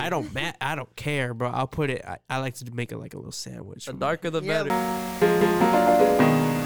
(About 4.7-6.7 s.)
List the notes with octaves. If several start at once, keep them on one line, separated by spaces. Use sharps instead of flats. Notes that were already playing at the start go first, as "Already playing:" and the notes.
Already playing: F#3 A#3
F3 G#3
F3 G#3
F#3 A#3
D4 F4
D4 F4
G#3 B3
B2 D#3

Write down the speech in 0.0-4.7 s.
I don't ma- I don't care, bro. I'll put it. I, I like to make it like a little sandwich. The darker the yeah, better.